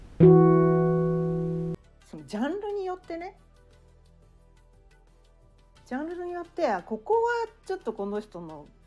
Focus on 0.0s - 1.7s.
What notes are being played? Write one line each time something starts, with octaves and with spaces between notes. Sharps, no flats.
E3 F#4